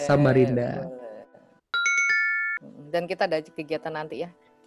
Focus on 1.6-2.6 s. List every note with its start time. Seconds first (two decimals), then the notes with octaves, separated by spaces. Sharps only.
1.74 F6
1.86 C#7
1.98 C#7
2.09 A6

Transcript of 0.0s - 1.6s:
Samarinda. boleh.